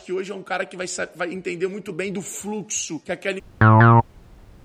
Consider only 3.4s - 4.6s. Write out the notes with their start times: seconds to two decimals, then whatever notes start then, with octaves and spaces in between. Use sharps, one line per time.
3.61 A2
3.80 A#2